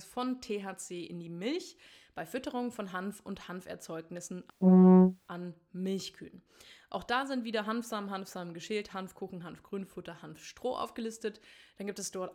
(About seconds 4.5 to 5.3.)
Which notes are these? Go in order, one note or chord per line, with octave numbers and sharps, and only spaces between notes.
F#3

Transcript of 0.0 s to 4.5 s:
von THC in die Milch bei Fütterung von Hanf und Hanferzeugnissen